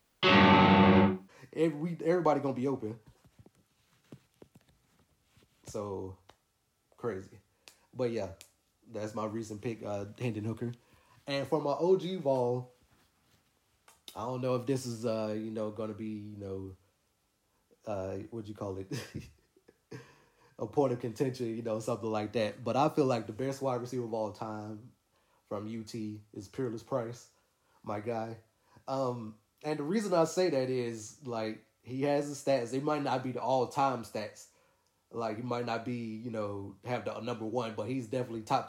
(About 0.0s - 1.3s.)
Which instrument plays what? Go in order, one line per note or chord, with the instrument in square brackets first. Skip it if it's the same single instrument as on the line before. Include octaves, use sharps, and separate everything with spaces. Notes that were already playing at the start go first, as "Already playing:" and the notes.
[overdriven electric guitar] G2 F#3